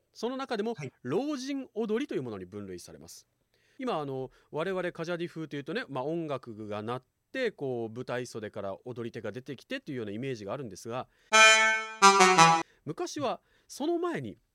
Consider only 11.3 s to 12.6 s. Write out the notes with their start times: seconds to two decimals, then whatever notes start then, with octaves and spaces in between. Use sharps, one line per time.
11.33 A3
12.02 G3
12.20 F#3
12.38 E3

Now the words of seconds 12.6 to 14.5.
昔はその前に